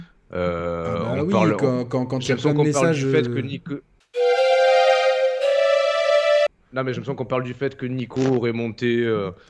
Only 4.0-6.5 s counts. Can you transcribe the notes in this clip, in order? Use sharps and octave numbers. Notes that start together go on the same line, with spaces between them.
B4 F5 G5
C5
D#5 F5
C#5 D5 E5
D5
C#5
D5